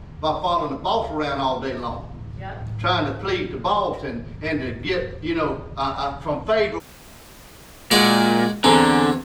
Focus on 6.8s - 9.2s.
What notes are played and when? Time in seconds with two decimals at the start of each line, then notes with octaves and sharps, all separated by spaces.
7.91 A#2 G#3 F#4 D5
8.64 E2 D3 C4 A4 G#5 A#5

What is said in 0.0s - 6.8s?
by following the boss around all day long. Yep. trying to please the boss and, and to get, you know, uh, uh, from favor